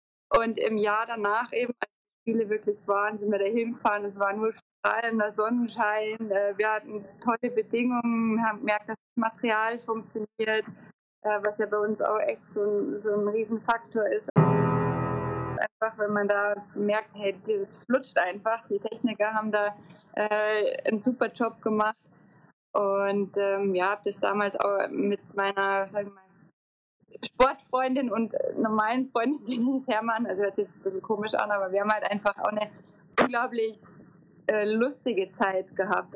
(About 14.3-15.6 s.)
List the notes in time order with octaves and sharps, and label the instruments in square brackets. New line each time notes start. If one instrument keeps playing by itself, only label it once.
[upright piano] E1 E2 C3 G#3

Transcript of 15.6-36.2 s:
Einfach, wenn man da merkt, hey, das flutscht einfach. Die Techniker haben da äh, einen super Job gemacht. Und ähm, ja, habe das damals auch mit meiner, sagen wir mal, Sportfreundin und äh, normalen Freundin, die ist Hermann, also hört sich ein bisschen komisch an, aber wir haben halt einfach auch eine unglaublich äh, lustige Zeit gehabt.